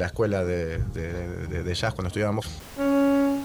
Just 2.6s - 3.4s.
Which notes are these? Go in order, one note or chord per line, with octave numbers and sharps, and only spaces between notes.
C#4